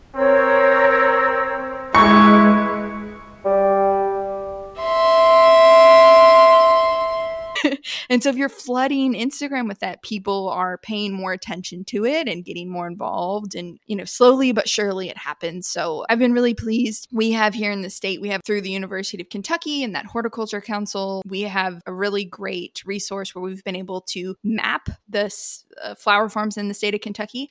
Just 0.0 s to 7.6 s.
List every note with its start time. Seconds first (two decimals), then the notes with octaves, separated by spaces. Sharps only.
0.15 C4 A#4 C#5 E6
1.95 G#3 E4 B4 C#6 G#6
3.45 G3
4.81 E5 C6